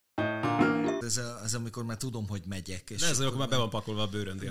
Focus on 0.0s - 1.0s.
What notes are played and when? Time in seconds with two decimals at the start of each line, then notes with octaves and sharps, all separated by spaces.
0.18 A2 D#5 G6
0.43 A#2 D3 A#5 D6
0.59 A1 A#3 B3 D4 F6
0.84 F4 G4 E5